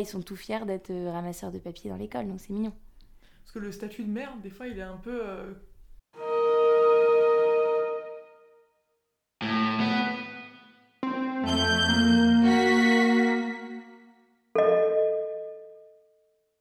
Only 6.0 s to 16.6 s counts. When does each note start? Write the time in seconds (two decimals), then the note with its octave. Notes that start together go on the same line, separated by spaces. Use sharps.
6.18 A#4 D#5
9.42 A2
9.80 B3
11.03 C4
11.43 F2 A3 G6
11.89 A#3
12.44 A#3 F#4 B6
14.55 A4 D#5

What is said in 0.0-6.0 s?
ils sont tout fiers d'être ramasseurs de papier dans l'école, donc c'est mignon. Parce que le statut de mère, des fois, il est un peu